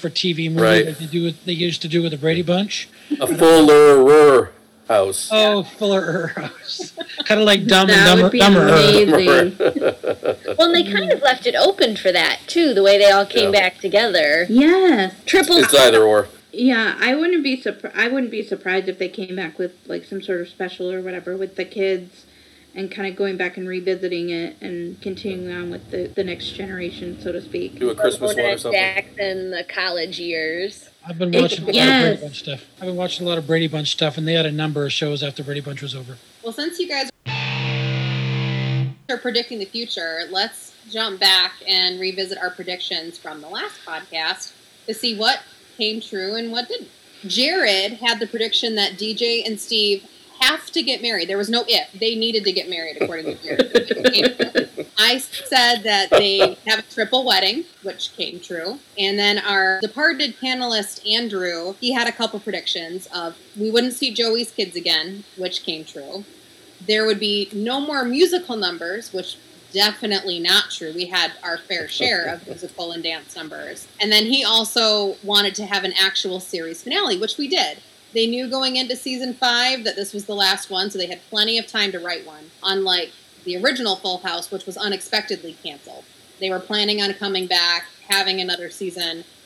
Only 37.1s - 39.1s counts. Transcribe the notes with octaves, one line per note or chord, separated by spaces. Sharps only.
C2 A5